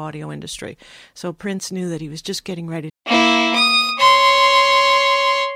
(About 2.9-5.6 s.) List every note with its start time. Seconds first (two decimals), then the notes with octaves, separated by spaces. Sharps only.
3.06 A#3 E4
3.55 D#6
3.98 C#5 C6